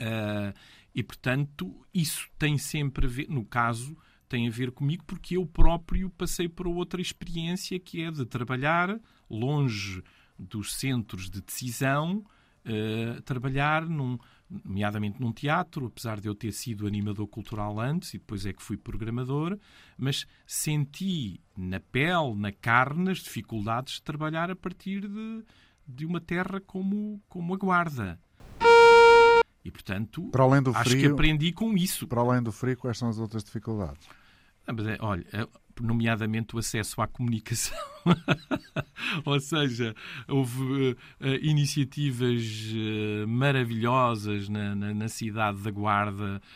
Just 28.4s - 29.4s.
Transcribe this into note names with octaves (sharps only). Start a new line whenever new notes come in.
A#4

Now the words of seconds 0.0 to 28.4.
E, portanto, isso tem sempre a ver, no caso, tem a ver comigo porque eu próprio passei por outra experiência que é de trabalhar longe dos centros de decisão, uh, trabalhar num, nomeadamente num teatro, apesar de eu ter sido animador cultural antes e depois é que fui programador, mas senti na pele, na carne, as dificuldades de trabalhar a partir de, de uma terra como, como a Guarda.